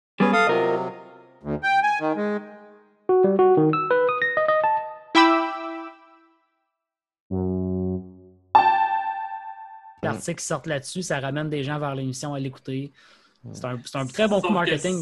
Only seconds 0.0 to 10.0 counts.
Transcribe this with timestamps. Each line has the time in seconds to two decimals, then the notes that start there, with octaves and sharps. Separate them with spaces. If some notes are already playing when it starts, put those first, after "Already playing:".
0.20 G3 B3 C#4 G#4 B4
0.33 A4 F5 D#6
0.47 C3 F#3 F4 A#4 D#5
1.43 D2
1.63 G5
1.83 G#5
2.00 D#3
2.16 G#3
3.09 F#4
3.24 G3
3.39 F#4
3.57 D#3
3.73 E6
3.91 B4
4.09 D#6
4.22 A#6
4.37 D#5
4.48 D#5
4.64 A5
5.15 E4 E5 G5 B5 D6 E6
7.30 F#2
8.55 G5 A5